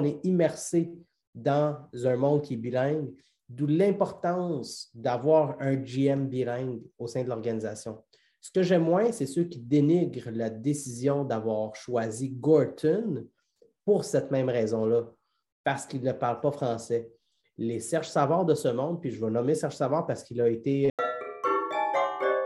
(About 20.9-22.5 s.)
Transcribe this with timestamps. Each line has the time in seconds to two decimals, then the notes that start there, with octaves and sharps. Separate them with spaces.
20.99 B4 D#5 F5
21.21 G#4
21.44 D#4 E4 G4 B4 C#6
21.71 D#5 G#5 A5
21.94 C#5 E5 F#5 C6 D6
22.20 G4 C5 D5 D#5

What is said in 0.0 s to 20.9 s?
est immersés dans un monde qui est bilingue, d'où l'importance d'avoir un GM bilingue au sein de l'organisation. Ce que j'aime moins, c'est ceux qui dénigrent la décision d'avoir choisi Gorton pour cette même raison-là, parce qu'il ne parle pas français. Les Serge Savard de ce monde, puis je vais nommer Serge Savard parce qu'il a été